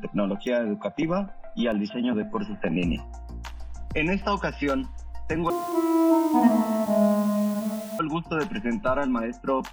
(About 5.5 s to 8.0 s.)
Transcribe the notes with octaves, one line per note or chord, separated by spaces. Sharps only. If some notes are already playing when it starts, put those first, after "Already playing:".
Already playing: F4
E4
D#4
B3
A#3
A3
G#3
G#3
G#3
A3